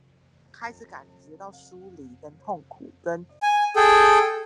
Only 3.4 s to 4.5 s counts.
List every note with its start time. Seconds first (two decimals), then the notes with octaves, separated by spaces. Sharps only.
3.43 G#5
3.76 G#4 A4 G5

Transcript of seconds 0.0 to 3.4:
开始感觉到疏离、跟痛苦，跟